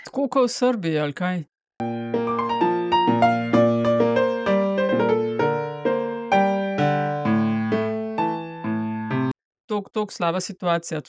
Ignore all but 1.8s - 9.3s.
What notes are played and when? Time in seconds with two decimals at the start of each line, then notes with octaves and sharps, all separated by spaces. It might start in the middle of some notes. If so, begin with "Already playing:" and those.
Already playing: A#2 G5
2.14 A#3
2.27 D6
2.39 C6
2.49 A#5
2.61 F3 A5
2.92 A#5
3.07 A#2
3.22 F5
3.53 A#2 D5
3.85 D5
4.00 A#3
4.16 C5
4.46 G3 D5
4.78 C5
4.89 A#2 C5
4.99 A#4
5.09 A4
5.39 D3 A#4
5.85 A#3 C5
6.32 G3 G5
6.78 D3
7.25 A2
7.72 A3
8.18 E3 A5
8.64 A2
9.10 C3